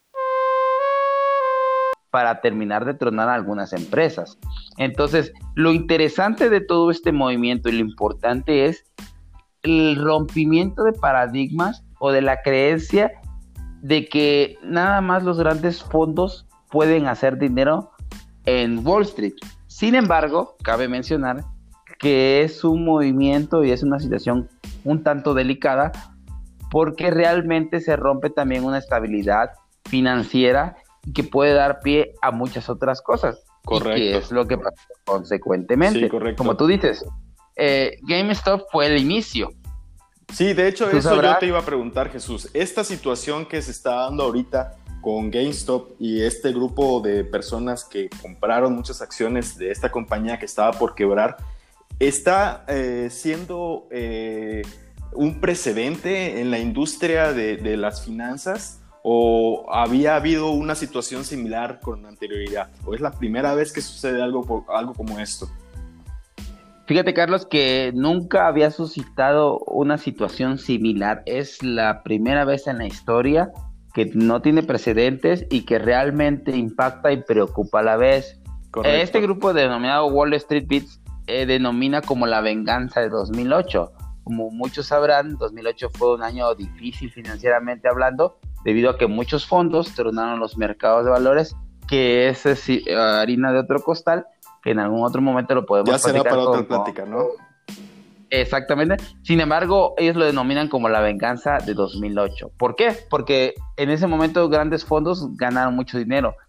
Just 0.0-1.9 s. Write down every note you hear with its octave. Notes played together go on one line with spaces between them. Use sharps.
C5
C#5
C5